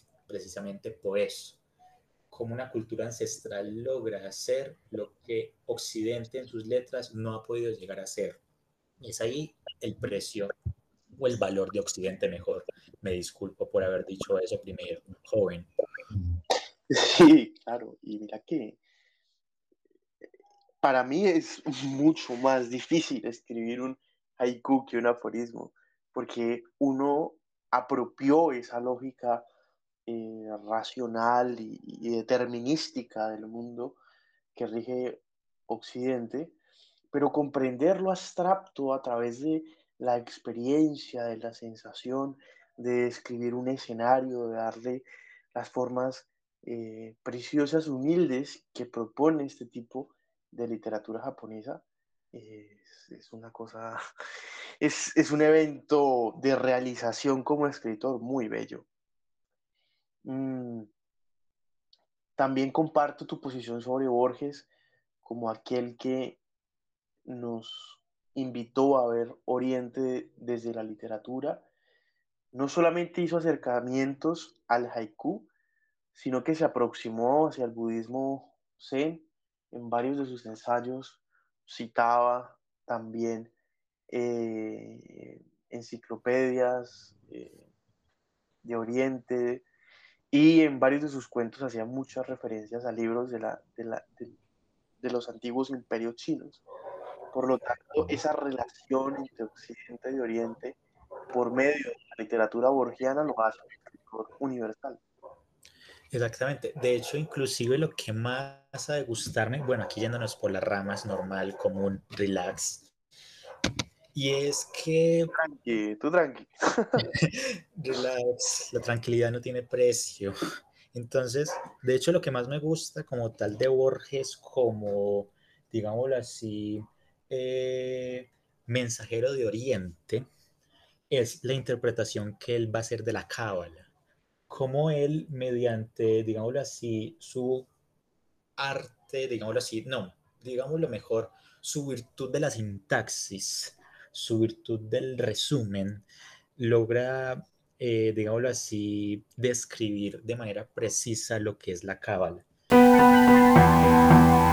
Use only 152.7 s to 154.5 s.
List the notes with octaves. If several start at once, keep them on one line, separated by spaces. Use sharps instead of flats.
B3 G5 B5
F#5 A5
B3
G5 B5
B3
A5 C6
E2
B3
E2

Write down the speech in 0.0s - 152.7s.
precisamente por eso cómo una cultura ancestral logra hacer lo que Occidente en sus letras no ha podido llegar a hacer. Es ahí el precio o el valor de Occidente mejor. Me disculpo por haber dicho eso primero, joven. Sí, claro, y mira que para mí es mucho más difícil escribir un haiku que un aforismo, porque uno apropió esa lógica eh, racional y, determinística del mundo que rige Occidente, pero comprender lo abstracto a través de la experiencia, de la sensación, de escribir un escenario, de darle las formas eh, preciosas, humildes que propone este tipo de literatura japonesa, es, una cosa, es, es un evento de realización como escritor muy bello. Mm, también comparto tu posición sobre Borges como aquel que nos invitó a ver Oriente desde la literatura. No solamente hizo acercamientos al haiku, sino que se aproximó hacia el budismo zen en varios de sus ensayos. Citaba también eh, enciclopedias eh, de Oriente, y en varios de sus cuentos hacía muchas referencias a libros de, la, de, la, de, los antiguos imperios chinos. Por lo tanto, esa relación entre Occidente y Oriente, por medio de la literatura borgiana, lo hace un escritor universal. Exactamente. De hecho, inclusive lo que más ha de gustarme, bueno, aquí yéndonos por las ramas, normal, común, relax, y es que... Tranqui, tú tranqui. la tranquilidad no tiene precio. Entonces, de hecho, lo que más me gusta como tal de Borges, como, digámoslo así, eh, mensajero de Oriente, es la interpretación que él va a hacer de la cábala. Como él, mediante, digámoslo así, su arte, digámoslo así, no, digámoslo mejor, su virtud de la sintaxis, su virtud del resumen, logra, eh, digámoslo así, describir de manera precisa lo que es la cábala.